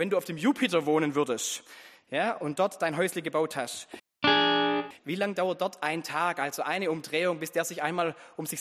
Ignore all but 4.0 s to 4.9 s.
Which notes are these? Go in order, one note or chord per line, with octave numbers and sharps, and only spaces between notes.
D4 G#4